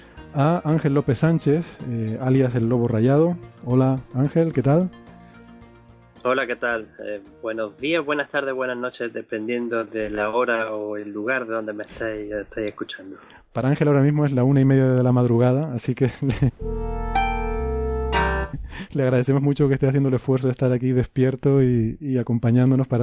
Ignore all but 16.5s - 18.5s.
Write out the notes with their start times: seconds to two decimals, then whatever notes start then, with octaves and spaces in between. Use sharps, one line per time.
16.61 E1 A#3 A4
17.15 G5
17.59 C2
18.13 E2 G3 A#5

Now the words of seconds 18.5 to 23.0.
le, agradecemos mucho que esté haciendo el esfuerzo de estar aquí despierto y acompañándonos para